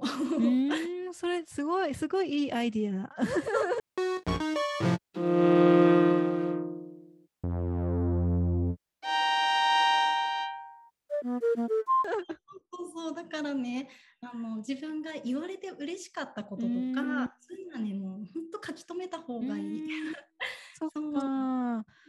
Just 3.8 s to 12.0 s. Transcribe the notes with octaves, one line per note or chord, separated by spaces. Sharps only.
F#4
A#1 F#2 C#6
D#4
D5 C#6
A2 C3 F3
D#3 F3
F2
G5 A#5
D5
B3
A#4
A#3
A4
C6